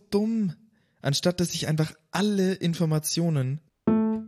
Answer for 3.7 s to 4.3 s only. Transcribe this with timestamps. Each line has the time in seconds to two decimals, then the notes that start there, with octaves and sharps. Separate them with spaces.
3.87 A3